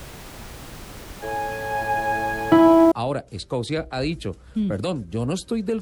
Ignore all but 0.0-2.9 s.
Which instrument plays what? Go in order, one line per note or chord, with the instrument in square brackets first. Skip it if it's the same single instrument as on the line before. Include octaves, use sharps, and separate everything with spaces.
[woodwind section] A2 G#5
[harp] E4